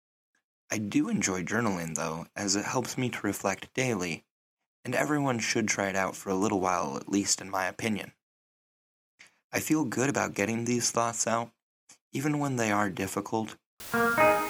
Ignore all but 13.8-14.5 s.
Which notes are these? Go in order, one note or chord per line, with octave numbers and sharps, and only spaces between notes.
A#3
D#4 G#4